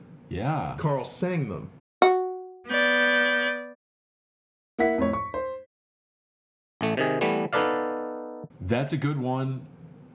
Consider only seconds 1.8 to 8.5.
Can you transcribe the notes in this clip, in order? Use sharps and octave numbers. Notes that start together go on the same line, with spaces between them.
F#4
B3 D5 G6
A#3 E4 F#5 B6
F2 A2 C#5
C#6
C5
A1 A3
C3 D#3 G#4
E3 G3 A3 B3
B3 D#4 A4 B4 D5 F5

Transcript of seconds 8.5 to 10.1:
That's a good one.